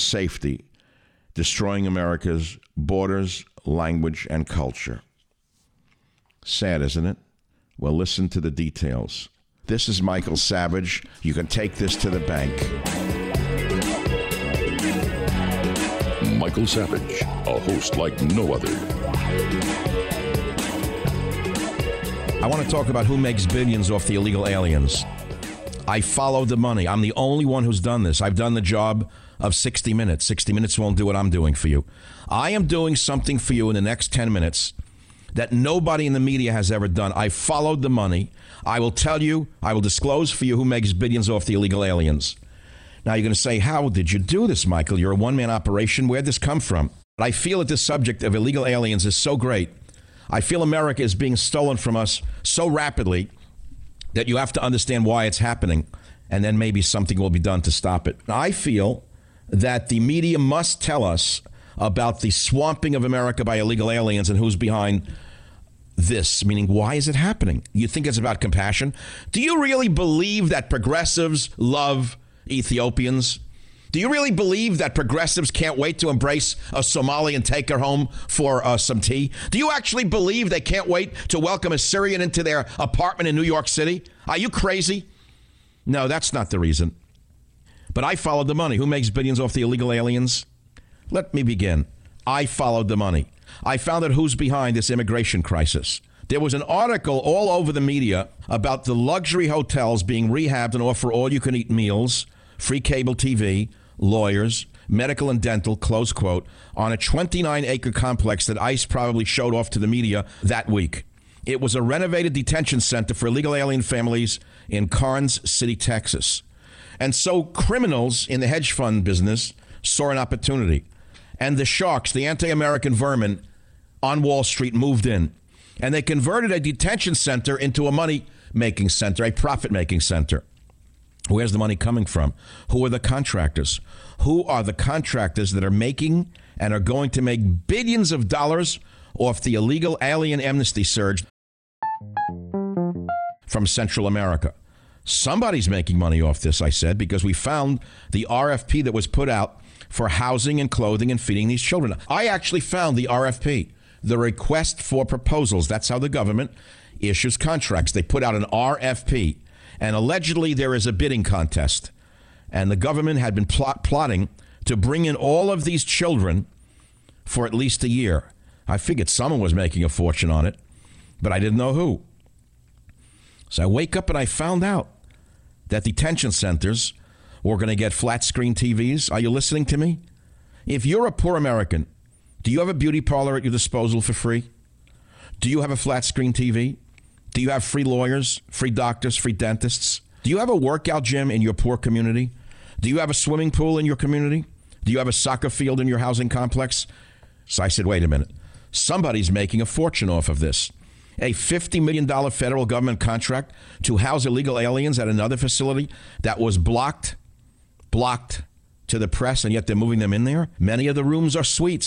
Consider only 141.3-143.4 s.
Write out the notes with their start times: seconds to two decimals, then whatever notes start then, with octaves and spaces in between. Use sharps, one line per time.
141.83 A5
142.01 G#2
142.17 G#5
142.29 F2
142.54 G3
142.77 F3
142.95 F2
143.09 F5